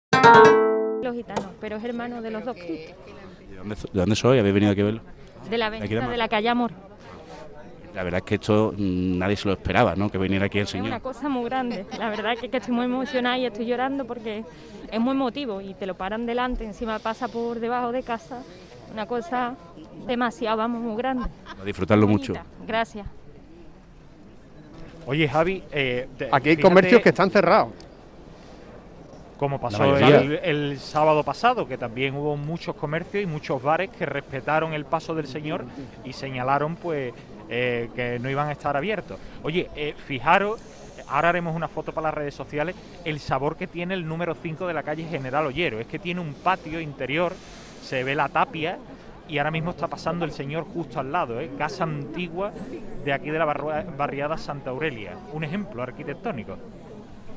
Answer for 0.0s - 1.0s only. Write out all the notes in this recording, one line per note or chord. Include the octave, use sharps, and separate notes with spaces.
C4
A#3
A3
E4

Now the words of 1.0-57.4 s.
los gitanos, pero es hermano de los dos Cristos. ¿De dónde, de dónde soy? ¿Habéis venido aquí a verlo? De la de avenida Amor. de la calle Amor. La verdad es que esto mm, nadie se lo esperaba, ¿no? Que viniera aquí el Es una Señor. cosa muy grande. La verdad que, que estoy muy emocionada y estoy llorando porque es muy emotivo y te lo paran delante, encima pasa por debajo de casa. Una cosa demasiado, vamos, muy grande. A disfrutarlo mucho. Gracias. Oye, Javi, eh, Aquí hay fíjate- comercios que están cerrados. Como pasó el, el sábado pasado, que también hubo muchos comercios y muchos bares que respetaron el paso del señor y señalaron pues eh, que no iban a estar abiertos. Oye, eh, fijaros, ahora haremos una foto para las redes sociales, el sabor que tiene el número 5 de la calle General Ollero. Es que tiene un patio interior, se ve la tapia y ahora mismo está pasando el señor justo al lado, ¿eh? casa antigua de aquí de la barriada Santa Aurelia. Un ejemplo arquitectónico.